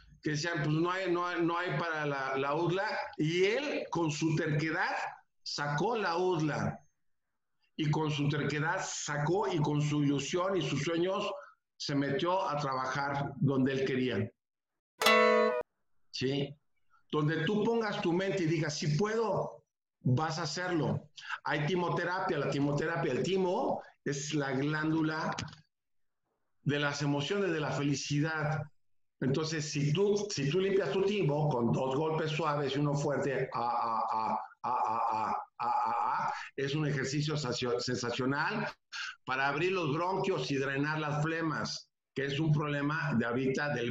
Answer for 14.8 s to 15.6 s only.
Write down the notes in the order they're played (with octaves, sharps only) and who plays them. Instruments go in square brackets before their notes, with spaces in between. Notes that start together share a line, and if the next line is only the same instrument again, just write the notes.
[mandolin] A3 A4 [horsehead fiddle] B4 D#5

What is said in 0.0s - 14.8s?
que decía, pues no hay, no hay, no hay para la, la UDLA. Y él, con su terquedad, sacó la UDLA. y con su terquedad sacó y con su ilusión y sus sueños se metió a trabajar donde él quería.